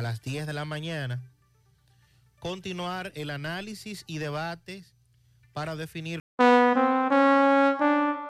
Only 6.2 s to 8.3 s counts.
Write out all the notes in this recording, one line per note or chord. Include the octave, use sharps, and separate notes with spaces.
B3
C4
C#4
D4